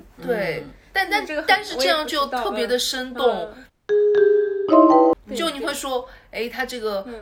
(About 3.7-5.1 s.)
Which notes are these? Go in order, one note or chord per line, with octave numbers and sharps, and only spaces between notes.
G#4
G4 G#4
D#4 E4 C#5 D#5 E5 C6
B4 G5 A5